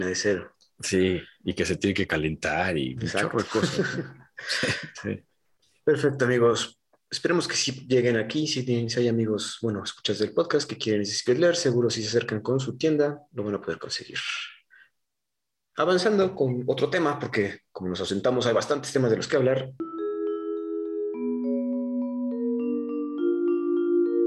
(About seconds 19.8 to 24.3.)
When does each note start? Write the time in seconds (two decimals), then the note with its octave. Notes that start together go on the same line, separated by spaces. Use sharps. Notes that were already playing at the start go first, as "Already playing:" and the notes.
Already playing: E4
19.98 G#4
20.27 E4
20.57 G#4
20.85 G#4
21.14 B3
21.44 C#5
21.73 B3
22.02 B3
22.31 A#4
22.60 D4
22.89 D4
23.18 F4
23.48 D4
23.77 F4
24.06 A#4